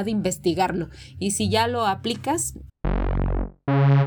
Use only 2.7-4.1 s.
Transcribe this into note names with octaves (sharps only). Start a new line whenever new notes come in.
F#1
C#3